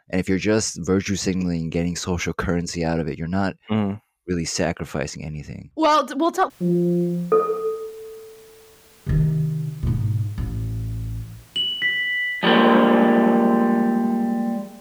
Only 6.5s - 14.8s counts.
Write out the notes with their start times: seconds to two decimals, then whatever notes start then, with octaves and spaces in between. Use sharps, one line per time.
6.61 F3
7.32 A4
9.06 C3 D#3
9.83 G#2 B2
10.38 A1
11.56 F#7
11.82 B6
12.43 F3 G3 G#3 A#3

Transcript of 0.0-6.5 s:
And if you're just virtue signaling, getting social currency out of it, you're not Mhm. Really sacrificing anything. Well, we'll talk.